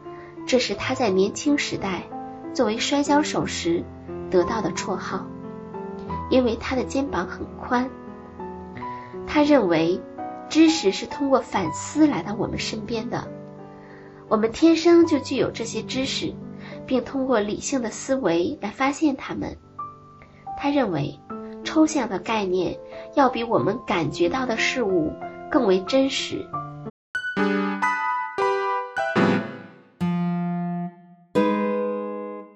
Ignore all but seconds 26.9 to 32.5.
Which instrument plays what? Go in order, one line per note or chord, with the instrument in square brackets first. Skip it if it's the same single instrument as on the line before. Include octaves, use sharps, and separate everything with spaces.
[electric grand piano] F#6
G3 D4 G#4
A5 B5 D#6 F#6 B6
G4 B4 B5
E5 G5 F#6
A2 C#3 F3 G3 B3 C4
[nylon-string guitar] F3
G#3 D#4 B4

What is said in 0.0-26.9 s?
这是他在年轻时代作为摔跤手时。得到的绰号，因为他的肩膀很宽。他认为，知识是通过反思来到我们身边的。我们天生就具有这些知识，并通过理性的思维来发现它们。他认为，抽象的概念要比我们感觉到的事物更为真实。